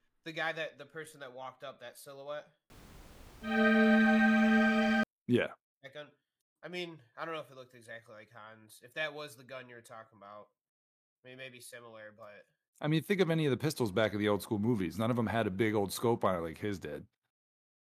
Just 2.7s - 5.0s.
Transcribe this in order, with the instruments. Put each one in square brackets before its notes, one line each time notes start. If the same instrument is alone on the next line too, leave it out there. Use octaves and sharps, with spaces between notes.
[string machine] A3 D#5 G5 G6